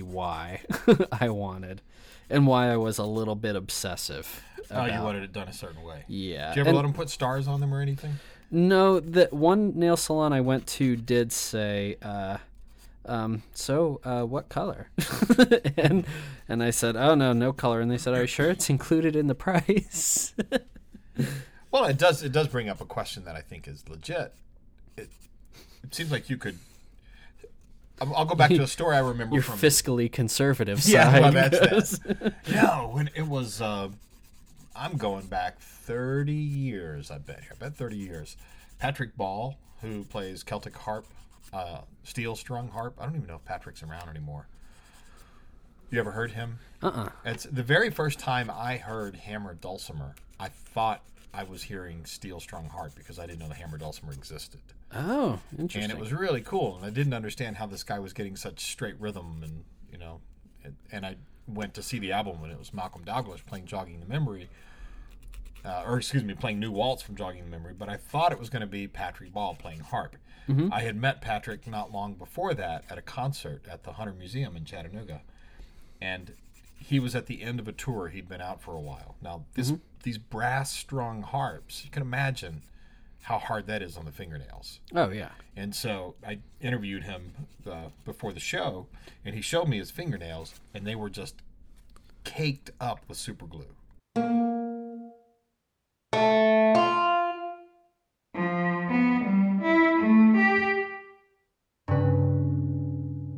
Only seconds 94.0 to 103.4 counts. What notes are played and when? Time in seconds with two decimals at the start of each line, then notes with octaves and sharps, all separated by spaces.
94.16 A#3
96.13 A3
96.75 F4
98.35 F3
98.89 B3
99.26 G3
99.62 E4
99.97 A3
100.37 G4
101.88 G2 C#3 B4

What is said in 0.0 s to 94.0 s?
why I wanted and why I was a little bit obsessive. Oh, you wanted it done a certain way. Yeah. Did you ever And- let them put stars on them or anything? No, the one nail salon I went to did say, uh, um, so uh, what color? and and I said, oh no, no color. And they said, are you sure it's included in the price? Well, it does. It does bring up a question that I think is legit. It, it seems like you could. I'll, go back to a story I remember Your from. fiscally conservative Yeah, that's that. no, when it was, uh, I'm going back 30 years. I bet. I bet 30 years. Patrick Ball, who plays Celtic harp, uh, steel strung harp. I don't even know if Patrick's around anymore. You ever heard him? Uh-uh. It's the very first time I heard hammer dulcimer. I thought I was hearing steel strung harp because I didn't know the hammer dulcimer existed. Oh, interesting. And it was really cool. And I didn't understand how this guy was getting such straight rhythm. And, you know, and, and I went to see the album when it was Malcolm Dalglish playing Jogging the Memory. Uh, or, excuse me, playing New Waltz from Jogging the Memory. But I thought it was going to be Patrick Ball playing harp. I had met Patrick not long before that at a concert at the Hunter Museum in Chattanooga. And he was at the end of a tour. He'd been out for a while. Now, this, these brass strung harps, you can imagine how hard that is on the fingernails. oh yeah. And so I interviewed him uh, before the show, and he showed me his fingernails, and they were just caked up with super glue.